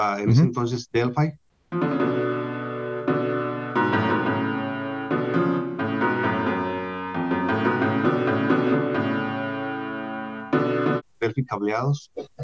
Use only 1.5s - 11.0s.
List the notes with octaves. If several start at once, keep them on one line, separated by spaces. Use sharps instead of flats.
F3
D3
C#3
B2 D3
B2 D3
G#2 B2
F#2 A2
G#2 B2
A2 C#3
B2 D3
C#3 F3
A2 C#3
G#2 B2
F#2 A2
F#2
F2
F#2
A2 C#3
G#2 B2
A2 C#3
B2 D3
A2 C#3
B2 D3
C#3
B2 D3
A2 C#3
B2 D3
B2 D3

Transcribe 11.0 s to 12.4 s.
Delphi Cableados.